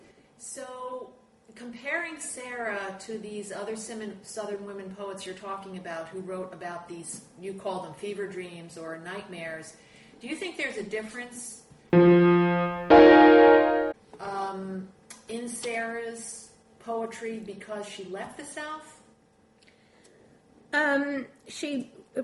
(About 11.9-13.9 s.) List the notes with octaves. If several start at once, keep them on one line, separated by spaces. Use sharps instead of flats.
F3
D#4 F4 A#4 C#5 F5 G#5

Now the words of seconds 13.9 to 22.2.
um, in Sarah's poetry because she left the South? Um, she